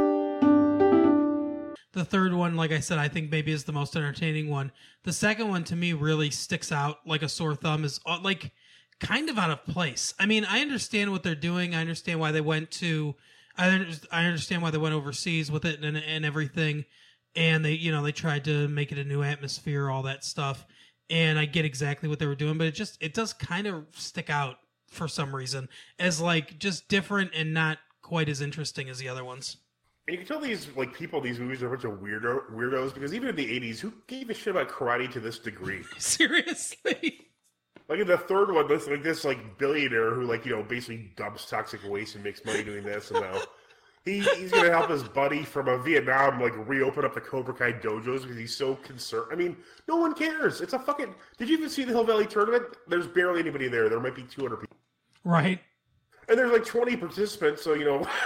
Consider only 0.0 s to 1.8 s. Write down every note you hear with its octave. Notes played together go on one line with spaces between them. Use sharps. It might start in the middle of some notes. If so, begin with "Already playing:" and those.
Already playing: D4 G4
D4
G4
E4
D4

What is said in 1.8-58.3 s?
the third one, like I said, I think maybe is the most entertaining one. The second one to me really sticks out like a sore thumb. Is uh, like kind of out of place. I mean, I understand what they're doing. I understand why they went to. I I understand why they went overseas with it and and everything, and they you know they tried to make it a new atmosphere, all that stuff and I get exactly what they were doing, but it just it does kind of stick out for some reason as like just different and not quite as interesting as the other ones. And you can tell these like people these movies are a bunch of weirdo weirdos because even in the '80s, who gave a shit about karate to this degree? Seriously. Like in the third one, this like this like billionaire who like you know basically dumps toxic waste and makes money doing this, and now he, he's going to help his buddy from a Vietnam like reopen up the Cobra Kai dojos because he's so concerned. I mean, no one cares. It's a fucking. Did you even see the All Valley tournament? There's barely anybody there. There might be 200 people, Right. and there's like 20 participants. So you know,